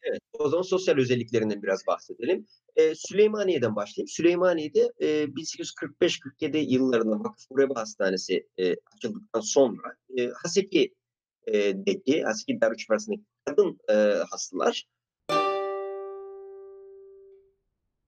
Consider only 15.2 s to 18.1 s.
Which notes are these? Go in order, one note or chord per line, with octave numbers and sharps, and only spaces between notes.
G4 D5